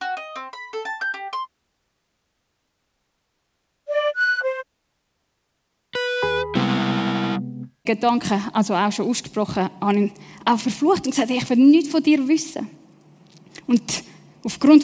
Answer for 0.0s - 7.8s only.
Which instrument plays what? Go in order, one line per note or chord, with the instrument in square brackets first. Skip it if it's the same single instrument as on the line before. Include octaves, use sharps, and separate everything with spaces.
[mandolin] F#4
D#5
C4
B5
A4
A5
G6
G4
C6
[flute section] D5
F#6
C5
[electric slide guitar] B4
[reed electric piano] D#2 G#4 B5
[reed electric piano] C3 G#3 B3 [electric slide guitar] G3 E4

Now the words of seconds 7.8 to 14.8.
Gedanken, also auch schon ausgesprochen, habe auch verflucht und gesagt, ich will nichts von dir wissen. Und aufgrund